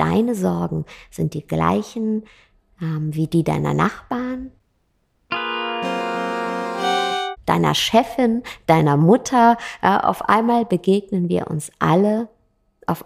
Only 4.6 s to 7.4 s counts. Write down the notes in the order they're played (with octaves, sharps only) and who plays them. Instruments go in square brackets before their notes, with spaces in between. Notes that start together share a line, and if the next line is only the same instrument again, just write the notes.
[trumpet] A#3 [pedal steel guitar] F4 G#4 B4
[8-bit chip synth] F#3 C4 C5
[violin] G4 F#5